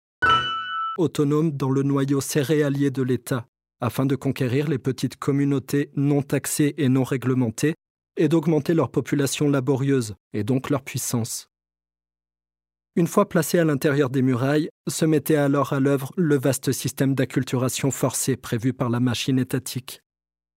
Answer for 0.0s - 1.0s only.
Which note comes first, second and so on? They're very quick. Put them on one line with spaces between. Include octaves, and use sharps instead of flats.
F#6 E6 F#7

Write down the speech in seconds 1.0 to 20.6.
autonomes dans le noyau céréalier de l'État, afin de conquérir les petites communautés non taxées et non réglementées et d'augmenter leur population laborieuse et donc leur puissance. Une fois placés à l'intérieur des murailles, se mettait alors à l'œuvre le vaste système d'acculturation forcée prévu par la machine étatique.